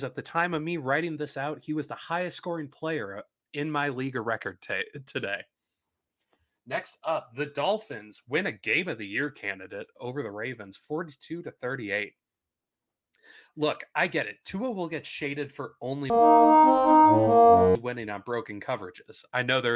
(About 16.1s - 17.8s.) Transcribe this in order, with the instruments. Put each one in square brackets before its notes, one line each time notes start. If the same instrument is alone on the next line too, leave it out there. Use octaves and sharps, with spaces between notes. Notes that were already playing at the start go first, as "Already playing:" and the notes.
Already playing: [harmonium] A#3
D#4
D#4
C4
D#4
A2
A#3
F#2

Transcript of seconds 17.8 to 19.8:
winning on broken coverages. I know there